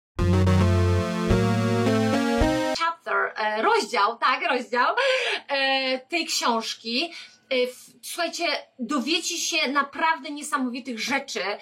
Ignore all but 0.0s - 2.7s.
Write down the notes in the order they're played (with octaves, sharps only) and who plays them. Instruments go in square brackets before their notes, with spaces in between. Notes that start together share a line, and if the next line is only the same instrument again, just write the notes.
[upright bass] F#2 [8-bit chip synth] F3
[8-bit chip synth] D#3 F#3
D#3 F#3
F3 A3
[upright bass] A2 [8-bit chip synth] F#3 A#3
[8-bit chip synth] A3 C4
A#3 C#4
[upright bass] C3 [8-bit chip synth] C4 D#4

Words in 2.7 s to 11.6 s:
Chapter, rozdział, tak, rozdział tej książki. Słuchajcie, dowiecie się naprawdę niesamowitych rzeczy